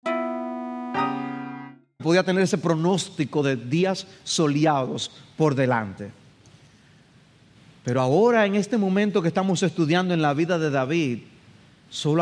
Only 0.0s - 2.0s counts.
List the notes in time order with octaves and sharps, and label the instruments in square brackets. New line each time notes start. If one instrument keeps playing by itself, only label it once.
[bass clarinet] B3 [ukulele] E4 F4
[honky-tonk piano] C#3 [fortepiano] G4 A#5 D#6